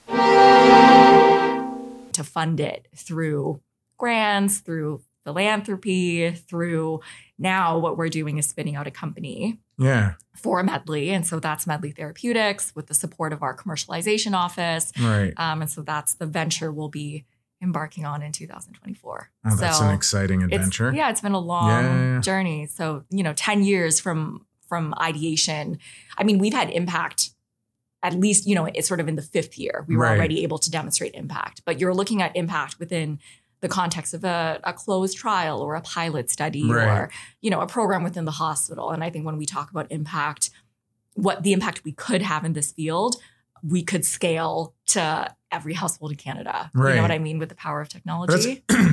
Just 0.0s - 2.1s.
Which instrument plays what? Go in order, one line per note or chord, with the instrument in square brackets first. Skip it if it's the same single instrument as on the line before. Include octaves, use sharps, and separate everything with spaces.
[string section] E3 A#3 C4 G4 A#4